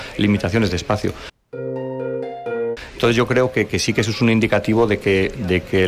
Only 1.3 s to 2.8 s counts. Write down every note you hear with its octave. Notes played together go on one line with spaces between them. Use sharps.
C3 A#4
A#5
A#4
F5
A#2 A#4